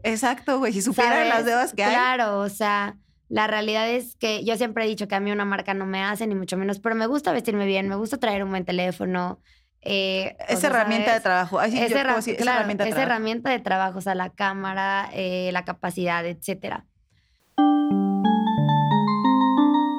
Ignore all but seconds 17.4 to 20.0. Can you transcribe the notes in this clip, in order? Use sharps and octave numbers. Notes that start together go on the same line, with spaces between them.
D4 G5
G3
A3 G#5
A5
D3
A5
G#3 A#5
C6
C4 A#5
A#5
D4 A5
A#5